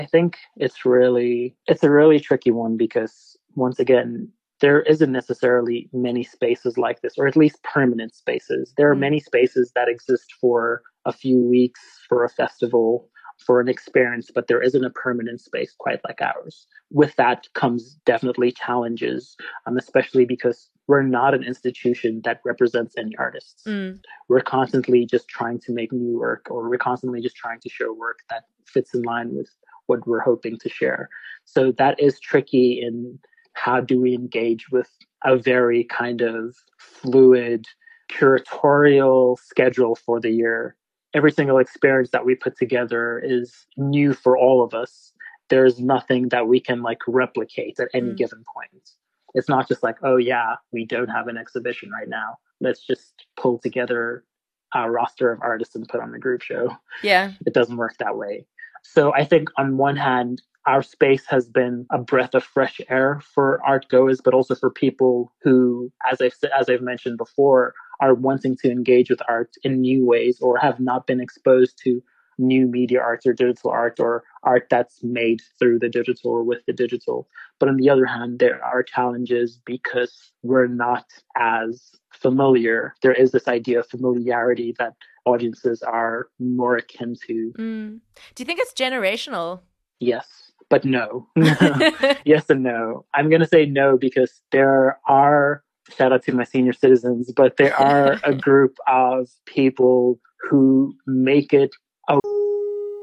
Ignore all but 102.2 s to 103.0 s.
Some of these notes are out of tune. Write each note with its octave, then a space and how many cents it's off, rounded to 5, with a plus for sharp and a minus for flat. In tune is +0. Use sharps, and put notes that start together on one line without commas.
G#4 -20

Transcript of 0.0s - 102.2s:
think it's really it's a really tricky one because once again, there isn't necessarily many spaces like this, or at least permanent spaces. There are mm. many spaces that exist for a few weeks for a festival, for an experience, but there isn't a permanent space quite like ours. With that comes definitely challenges, um, especially because we're not an institution that represents any artists. Mm. We're constantly just trying to make new work, or we're constantly just trying to show work that fits in line with what we're hoping to share. So that is tricky in how do we engage with a very kind of fluid curatorial schedule for the year. Every single experience that we put together is new for all of us. There's nothing that we can like replicate at any mm. given point. It's not just like, oh yeah, we don't have an exhibition right now. Let's just pull together a roster of artists and put on a group show. Yeah. It doesn't work that way. So I think on one hand, our space has been a breath of fresh air for art goers, but also for people who, as I've as I've mentioned before, are wanting to engage with art in new ways or have not been exposed to new media art or digital art or art that's made through the digital or with the digital. But on the other hand, there are challenges because we're not as familiar. There is this idea of familiarity that audiences are more akin to. Mm. Do you think it's generational? Yes, but no. yes and no. I'm going to say no because there are, shout out to my senior citizens, but there are a group of people who make it a